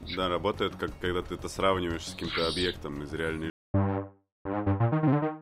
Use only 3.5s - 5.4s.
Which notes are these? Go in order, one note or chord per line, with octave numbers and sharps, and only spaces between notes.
G2
G2
G#2
G2
A#2
D#3
D#3
C3
D3
D#3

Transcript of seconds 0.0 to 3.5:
да, работает, как когда ты это сравниваешь с каким-то объектом из реальной